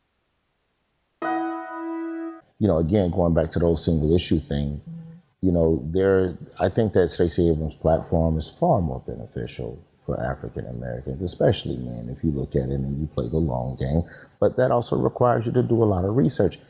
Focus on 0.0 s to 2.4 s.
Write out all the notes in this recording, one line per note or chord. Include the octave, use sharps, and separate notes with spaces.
E4 D#5 F#5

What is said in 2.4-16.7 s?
you know, again, going back to the old single issue thing, mm-hmm. you know, there I think that Stacey Abrams' platform is far more beneficial for African Americans, especially men, if you look at it and you play the long game. But that also requires you to do a lot of research.